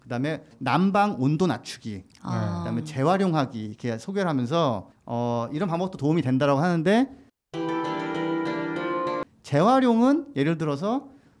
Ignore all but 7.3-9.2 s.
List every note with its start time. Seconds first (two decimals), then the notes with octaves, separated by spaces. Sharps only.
7.54 E3 G4
7.68 A4
7.84 G3 A#3 D4 A4
7.99 A#4
8.15 E3 A#4
8.45 G3 A#3 D4
8.76 F3
9.07 A#3 D4